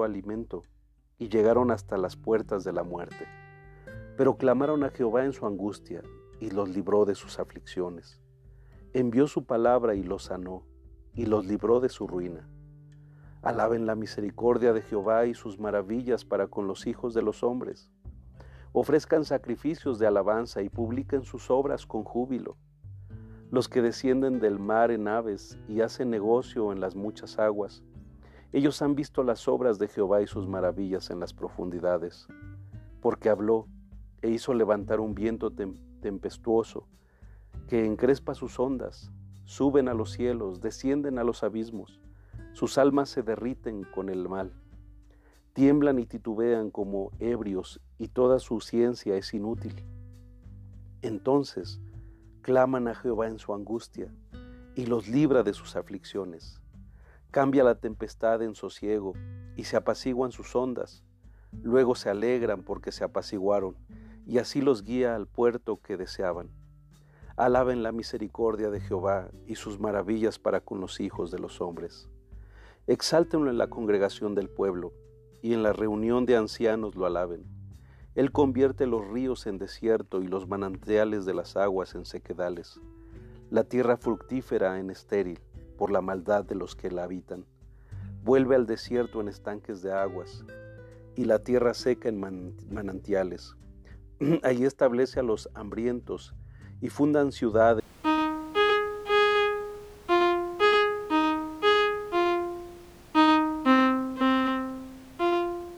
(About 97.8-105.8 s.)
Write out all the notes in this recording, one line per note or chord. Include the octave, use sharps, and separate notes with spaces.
D#4
G#4
G#4
F4
G#4
D#4
G#4
F4
D#4
C4
C4
F4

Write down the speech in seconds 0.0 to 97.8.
alimento y llegaron hasta las puertas de la muerte. Pero clamaron a Jehová en su angustia y los libró de sus aflicciones. Envió su palabra y los sanó y los libró de su ruina. Alaben la misericordia de Jehová y sus maravillas para con los hijos de los hombres. Ofrezcan sacrificios de alabanza y publiquen sus obras con júbilo. Los que descienden del mar en aves y hacen negocio en las muchas aguas, ellos han visto las obras de Jehová y sus maravillas en las profundidades, porque habló e hizo levantar un viento tempestuoso que encrespa sus ondas, suben a los cielos, descienden a los abismos, sus almas se derriten con el mal, tiemblan y titubean como ebrios y toda su ciencia es inútil. Entonces claman a Jehová en su angustia y los libra de sus aflicciones. Cambia la tempestad en sosiego y se apaciguan sus ondas. Luego se alegran porque se apaciguaron y así los guía al puerto que deseaban. Alaben la misericordia de Jehová y sus maravillas para con los hijos de los hombres. Exáltenlo en la congregación del pueblo y en la reunión de ancianos lo alaben. Él convierte los ríos en desierto y los manantiales de las aguas en sequedales, la tierra fructífera en estéril por la maldad de los que la habitan. Vuelve al desierto en estanques de aguas y la tierra seca en manantiales. Allí establece a los hambrientos y fundan ciudad